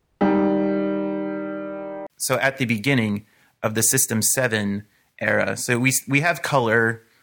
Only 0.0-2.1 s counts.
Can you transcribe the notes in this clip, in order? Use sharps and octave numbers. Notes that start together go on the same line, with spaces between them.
D#3 G3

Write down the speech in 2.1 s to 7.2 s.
So at the beginning of the System 7 era. So we, we have color.